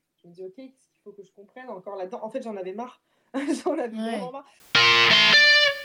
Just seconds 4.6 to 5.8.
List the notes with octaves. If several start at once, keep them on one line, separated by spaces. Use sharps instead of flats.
F4 A#4
A3 C6
D5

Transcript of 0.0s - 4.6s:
je me dis, ok, qu'est-ce qu'il faut que je comprenne encore là-dedans? En fait, j'en avais marre. j'en avais vraiment marre.